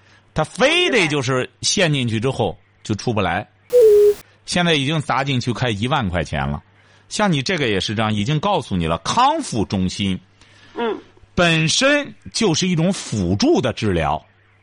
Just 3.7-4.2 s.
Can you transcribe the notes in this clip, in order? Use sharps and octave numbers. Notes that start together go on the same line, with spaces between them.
B4
A4
G#4